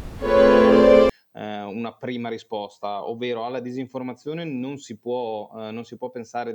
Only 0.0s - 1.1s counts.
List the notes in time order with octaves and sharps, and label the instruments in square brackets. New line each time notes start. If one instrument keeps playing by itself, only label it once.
[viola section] A3 C4 F4 G#4 [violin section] B4 C#5
[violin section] C5 D5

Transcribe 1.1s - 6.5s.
eh, una prima risposta, ovvero alla disinformazione non si può, eh, non si può pensare